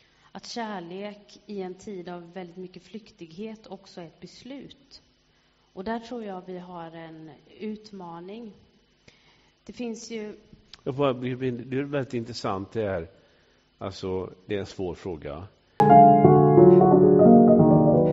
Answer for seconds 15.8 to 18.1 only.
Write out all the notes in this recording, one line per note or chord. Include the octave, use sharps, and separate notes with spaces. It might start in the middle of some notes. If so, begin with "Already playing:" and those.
Already playing: D3 G#3 G#5
D4 F5
D3 F#4
F#3 F4
F#4
D4 F#4
G#4
D#5
A#3 F5
D#5
D#3
D5
D5
F#3 B4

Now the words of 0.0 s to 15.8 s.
Att kärlek i en tid av väldigt mycket flyktighet också är ett beslut. Och där tror jag vi har en utmaning. Det finns ju... Det är väldigt intressant det här. alltså det är en svår fråga.